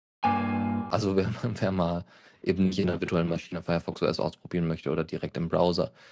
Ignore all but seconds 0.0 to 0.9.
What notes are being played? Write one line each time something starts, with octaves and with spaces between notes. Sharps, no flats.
G2 A#3 G#5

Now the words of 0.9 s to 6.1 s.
Also wer, wer mal eben nicht in der virtuellen Maschine Firefox OS ausprobieren möchte oder direkt im Browser,